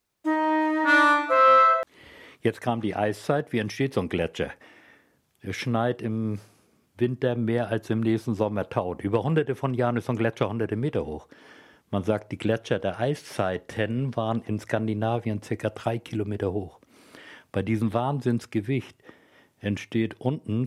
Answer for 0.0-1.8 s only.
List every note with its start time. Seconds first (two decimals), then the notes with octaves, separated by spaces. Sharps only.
0.25 D#4
0.86 D4
1.30 C5 E5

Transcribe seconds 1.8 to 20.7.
Jetzt kam die Eiszeit. Wie entsteht so ein Gletscher? Es schneit im Winter mehr als im nächsten Sommer taut. Über hunderte von Jahren ist ein Gletscher hunderte Meter hoch. Man sagt, die Gletscher der Eiszeiten waren in Skandinavien circa drei Kilometer hoch. Bei diesem Wahnsinnsgewicht entsteht unten